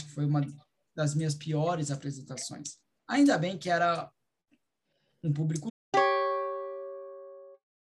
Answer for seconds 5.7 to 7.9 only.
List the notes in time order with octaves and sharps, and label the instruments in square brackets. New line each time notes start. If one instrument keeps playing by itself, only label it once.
[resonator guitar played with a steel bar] G4 C#5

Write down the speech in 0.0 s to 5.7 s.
que foi uma das minhas piores apresentações. Ainda bem que era um público